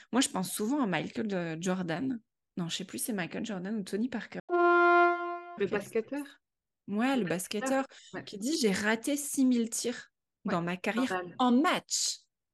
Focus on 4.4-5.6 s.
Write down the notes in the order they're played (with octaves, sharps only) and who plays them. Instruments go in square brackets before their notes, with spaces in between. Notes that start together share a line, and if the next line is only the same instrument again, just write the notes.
[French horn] F4 [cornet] F5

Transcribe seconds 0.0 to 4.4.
Moi, je pense souvent à Michael Jordan. Non, je sais plus, c'est Michael Jordan ou Tony Parker.